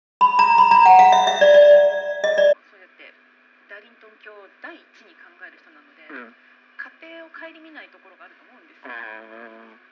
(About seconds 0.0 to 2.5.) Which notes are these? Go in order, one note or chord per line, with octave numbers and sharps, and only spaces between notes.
B5
A#5
B5
A#5
F#5
F5
E5
E5
D5
D5
D#5
D5